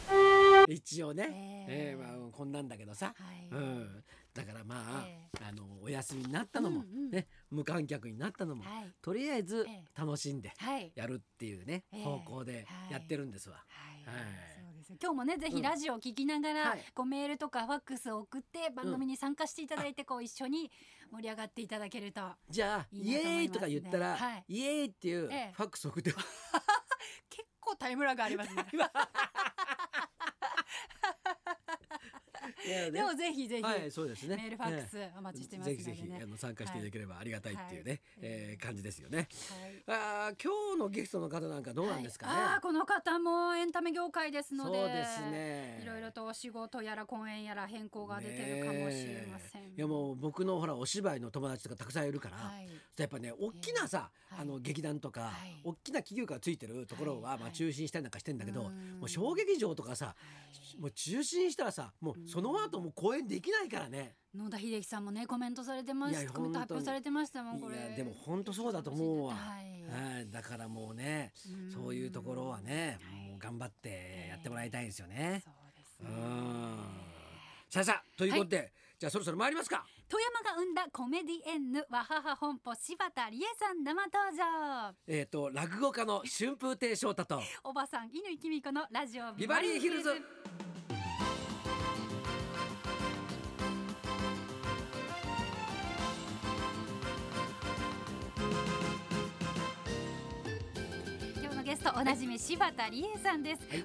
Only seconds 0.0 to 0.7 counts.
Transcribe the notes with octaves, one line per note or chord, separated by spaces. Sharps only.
G4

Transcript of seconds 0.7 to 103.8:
一応ね、ええ。ええまあこんなんだけどさ、はい。うん、だからまあ、えあのお休みになったのも、うんうんね無観客になったのも、はい。とりあえずええ。楽しんではい。やるっていうね、ええ。方向でやってるんですわ。はい、はい。そうですよ。今日もねぜひラジオを聞きながら、はい。こうメールとかファックスを送って番組に参加していただいて、こう一緒に盛り上がっていただけるとじゃあイエーイとか言ったら、はい。イエーイっていうええ。ファックス送って、結構タイムラグありますね いやねで。もぜひぜひ、はいそうですね。メールファックスお待ちしてますのでね。ぜひぜひあの参加していただければありがたいっていうね、はい。えー感じですよね。はい。あー今日のゲストの方なんかどうなんですかね？はい。あーこの方もエンタメ業界ですのでそうですね。いろいろとお仕事やら公演やら変更が出てるかもしれません、ねえ。いやもう僕のほらお芝居の友達とかたくさんいるから、はい。やっぱね大きなさ、ええ。はい。あの劇団とか、はい。大きな企業がついてるところは、はい。まあ中心したりなんかしてんだけど、うん。もう小劇場とかさ、もう中心したらさもうその後もう公演できないからね。野田秀樹さんもねコメントされてまいやすコメント発表されてましたもんこれ。いやでも本当そうだと思うわ、はい。はい、だからもうねうん。そういうところはねはい。もう頑張ってやってもらいたいんですよね。そうですうねん。さあさあということで、じゃあそろそろ参りますか。富山が生んだコメディエンヌわはは本舗柴田理恵さん生登場。えっ、と落語家の春風亭昇太と おばさん乾きみ子のラジオビバリーヒルズ。ゲストおなじみ柴田理恵さんです、はい。